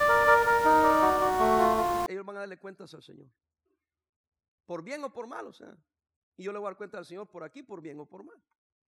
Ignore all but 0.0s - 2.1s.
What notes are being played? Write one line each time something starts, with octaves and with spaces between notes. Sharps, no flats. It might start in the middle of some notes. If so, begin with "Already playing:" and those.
Already playing: D5
A#4
A#4
A#4
D#4
D5
F#4
F#4
A3
F4
F4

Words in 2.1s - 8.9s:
ellos van a darle cuentas al Señor. Por bien o por mal, o sea. Y yo le voy a dar cuenta al Señor por aquí, por bien o por mal.